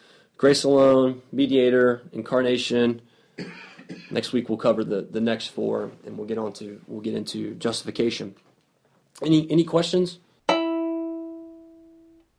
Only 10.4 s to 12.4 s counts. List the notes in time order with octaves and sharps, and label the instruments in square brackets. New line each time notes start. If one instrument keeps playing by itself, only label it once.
[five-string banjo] E4 B5